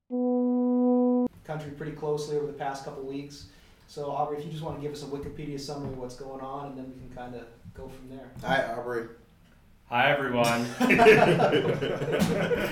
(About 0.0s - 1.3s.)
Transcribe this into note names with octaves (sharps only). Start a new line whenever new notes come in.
B3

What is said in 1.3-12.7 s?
country pretty closely over the past couple weeks. So, Aubrey, if you just want to give us a Wikipedia summary of what's going on, and then we can kind of go from there. Hi, Aubrey. Hi everyone.